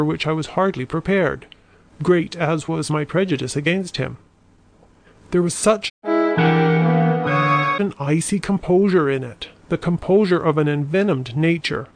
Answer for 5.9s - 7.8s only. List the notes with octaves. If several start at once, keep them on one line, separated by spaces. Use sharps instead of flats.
G#3 E4
E3 D4 G4 A#4 F#5
A#3 B3
D3 C#5 D#6